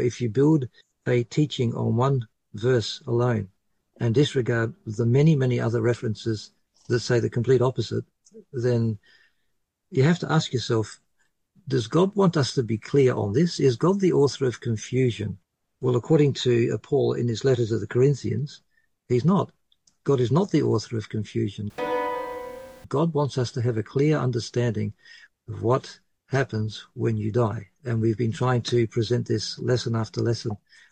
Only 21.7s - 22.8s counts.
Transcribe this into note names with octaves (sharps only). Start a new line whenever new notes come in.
B3 D4 D#4 B4
C5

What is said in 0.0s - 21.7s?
If you build a teaching on one verse alone and disregard the many, many other references that say the complete opposite, then you have to ask yourself, does God want us to be clear on this? Is God the author of confusion? Well, according to uh, Paul in his letter to the Corinthians, he's not. God is not the author of confusion.